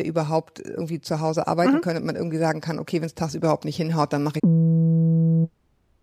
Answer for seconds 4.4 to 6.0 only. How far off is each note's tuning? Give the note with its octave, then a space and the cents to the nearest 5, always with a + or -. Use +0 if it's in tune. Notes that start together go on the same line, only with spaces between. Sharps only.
E3 -15